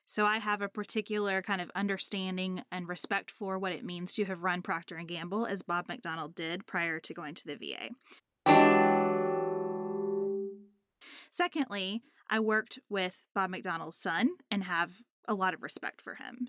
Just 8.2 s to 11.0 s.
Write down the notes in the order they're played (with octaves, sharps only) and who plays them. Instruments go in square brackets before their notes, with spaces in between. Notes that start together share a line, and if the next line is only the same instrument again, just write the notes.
[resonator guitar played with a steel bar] E3 F#3 D4 [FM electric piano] G#3 G4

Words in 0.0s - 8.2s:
So I have a particular kind of understanding and respect for what it means to have run Procter and Gamble as Bob McDonald did prior to going to the VA.